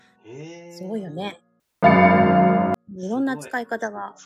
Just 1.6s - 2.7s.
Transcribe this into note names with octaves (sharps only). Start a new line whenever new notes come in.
G#1 F#2 F5 B5 A6 C#7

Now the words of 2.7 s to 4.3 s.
いろんな使い方が。